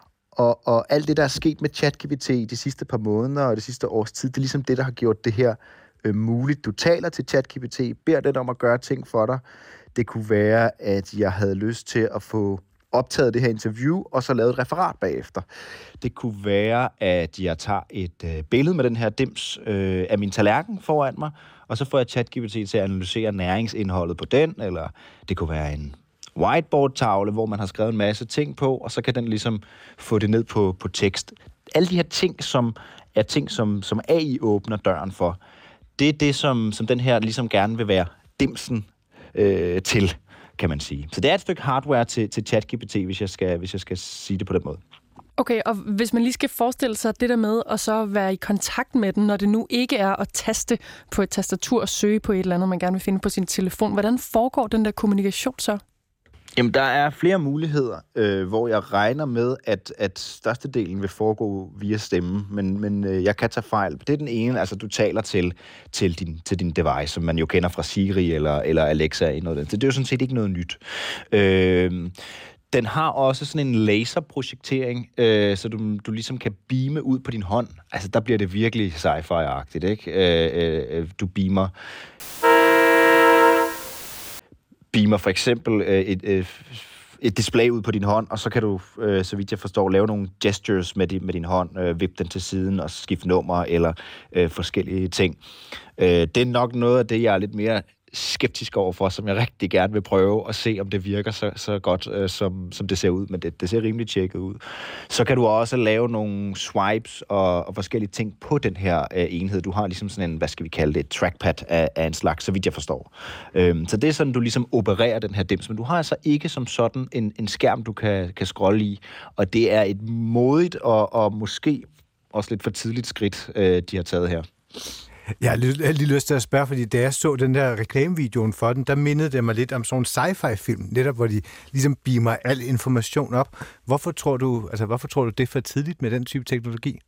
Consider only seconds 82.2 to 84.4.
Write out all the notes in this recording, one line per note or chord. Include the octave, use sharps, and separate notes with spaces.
E4 A#4 C5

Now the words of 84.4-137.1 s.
beamer for eksempel øh, et... Øh, et display ud på din hånd, og så kan du, øh, så vidt jeg forstår, lave nogle gestures med, din, med din hånd, øh, vippe den til siden og skifte nummer eller øh, forskellige ting. Øh, det er nok noget af det, jeg er lidt mere skeptisk overfor, som jeg rigtig gerne vil prøve at se, om det virker så, så godt, øh, som, som det ser ud. Men det, det ser rimelig tjekket ud. Så kan du også lave nogle swipes og, og forskellige ting på den her øh, enhed. Du har ligesom sådan en, hvad skal vi kalde det, trackpad af, af en slags, så vidt jeg forstår. Øhm, så det er sådan, du ligesom opererer den her dims. Men du har altså ikke som sådan en, en skærm, du kan, kan scrolle i. Og det er et modigt og, og måske også lidt for tidligt skridt, øh, de har taget her. Jeg har lige, jeg lige lyst til at spørge, fordi da jeg så den der reklamevideoen for den, der mindede det mig lidt om sådan en sci-fi-film, netop hvor de ligesom beamer al information op. Hvorfor tror du, altså, hvorfor tror du det er for tidligt med den type teknologi?